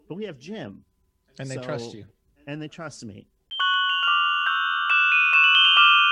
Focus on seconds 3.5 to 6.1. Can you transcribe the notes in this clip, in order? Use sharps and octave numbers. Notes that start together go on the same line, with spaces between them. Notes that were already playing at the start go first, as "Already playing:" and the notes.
G7
C#6 F#6 F#7
F#7
F7
D6 F6 F7
C#6 E6 G6
D6 F#6 E7
D#7
C#6 F#6 E7
F#7
G7
F7
D6 F6 E7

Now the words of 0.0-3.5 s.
But we have Jim. And they so, trust you. And they trust me.